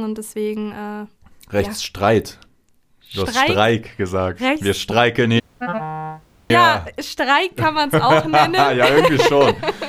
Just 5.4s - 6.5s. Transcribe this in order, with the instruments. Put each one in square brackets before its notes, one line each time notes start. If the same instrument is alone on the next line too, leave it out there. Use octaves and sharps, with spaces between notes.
[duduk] B3
F3
A3
D#3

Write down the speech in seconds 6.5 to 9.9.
ja, Streik kann man es auch nennen, ja, irgendwie schon.